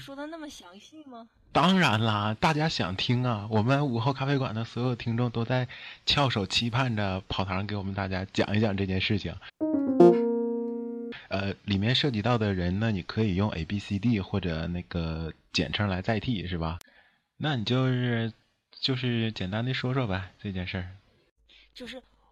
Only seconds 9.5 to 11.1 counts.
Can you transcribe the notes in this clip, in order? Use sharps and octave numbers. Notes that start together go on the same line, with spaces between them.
D#4
C#4
C4
F3 A#3